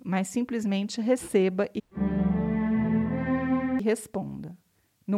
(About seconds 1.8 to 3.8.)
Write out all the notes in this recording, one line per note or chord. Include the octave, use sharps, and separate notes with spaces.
D2 D3 F3 G3
A3
E2 B2
C4